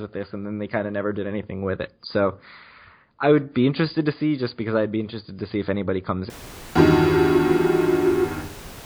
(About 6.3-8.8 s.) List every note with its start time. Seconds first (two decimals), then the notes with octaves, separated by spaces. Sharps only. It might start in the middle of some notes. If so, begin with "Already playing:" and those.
6.75 E2 G2 D#3 F4 F#4